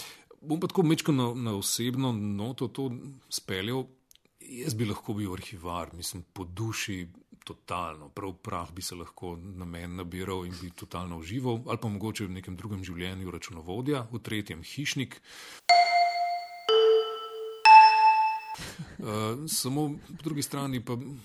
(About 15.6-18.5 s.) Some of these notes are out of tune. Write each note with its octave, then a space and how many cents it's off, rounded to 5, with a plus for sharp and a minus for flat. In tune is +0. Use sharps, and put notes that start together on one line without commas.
F5 +10
A4 +10
A5 -5